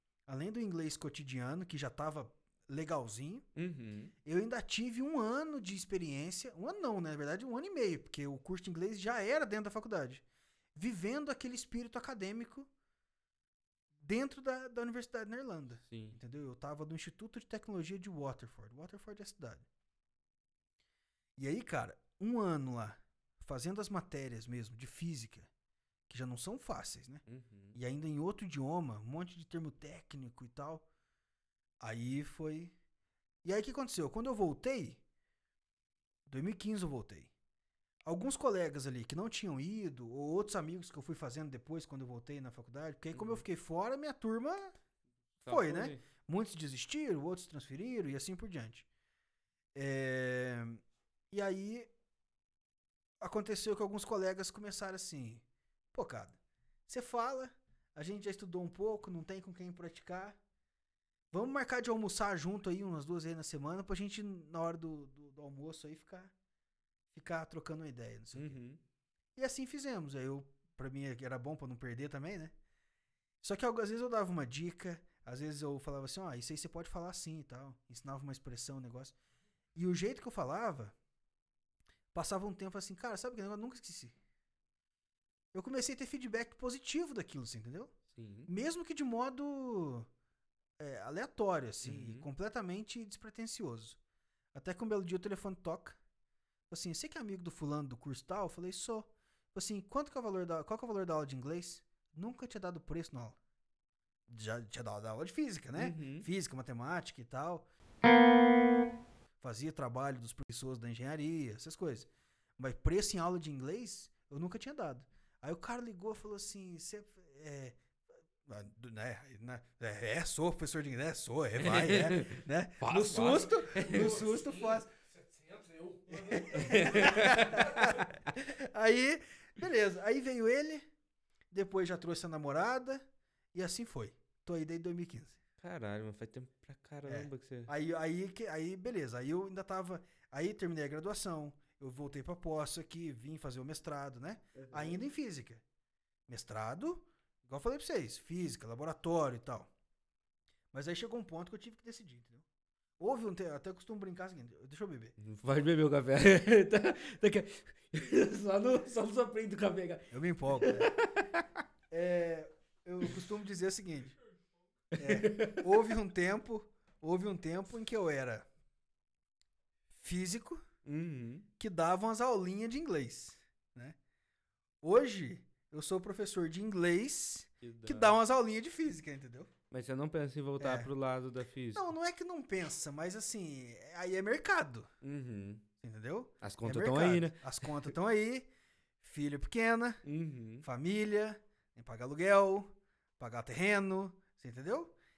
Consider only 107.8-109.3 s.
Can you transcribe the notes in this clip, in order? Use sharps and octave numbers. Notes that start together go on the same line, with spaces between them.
A#3 B3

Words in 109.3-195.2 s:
Fazia trabalho dos professores da engenharia, essas coisas. Mas preço em aula de inglês, eu nunca tinha dado. Aí o cara ligou e falou assim: você é. ah, Né, né, é, é, sou professor de inglês, sou, é, vai, é, né? Faz, no faz. susto, no susto faz. 700, eu. Aí, beleza. Aí veio ele, depois já trouxe a namorada, e assim foi. Tô aí desde 2015. Caralho, mas faz tempo pra caramba que você. Aí, aí, que- aí, beleza. Aí eu ainda tava. Aí terminei a graduação. Eu voltei pra posse aqui, vim fazer o mestrado, né? Ainda em física. Mestrado, igual eu falei pra vocês, física, laboratório e tal. Mas aí chegou um ponto que eu tive que decidir, entendeu? Houve um. Te... Até costumo brincar o seguinte: deixa eu beber. Pode beber o café. tá, tá só, no, só no soprinho do café. cara. Eu me empolgo. né? É, eu costumo dizer o seguinte: é, houve um tempo, houve um tempo em que eu era físico Uhum. que dava umas aulinhas de inglês, né? Hoje eu sou professor de inglês que dá umas aulinhas de física, entendeu? Mas você não pensa em voltar É. pro lado da física? Não, não é que não pensa, mas assim, aí é mercado, Uhum. entendeu? As É contas estão mercado. aí, né? As contas estão aí, filha pequena, Uhum. família, tem pagar aluguel, pagar terreno, você entendeu?